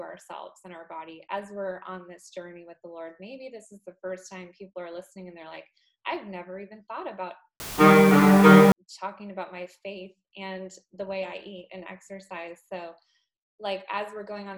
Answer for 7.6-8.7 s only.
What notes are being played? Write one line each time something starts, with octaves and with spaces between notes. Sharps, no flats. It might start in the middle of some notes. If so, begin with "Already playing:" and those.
D#3 G3
D3 G3
D#3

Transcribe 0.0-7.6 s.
ourselves and our body as we're on this journey with the Lord? Maybe this is the first time people are listening and they're like, I've never even thought about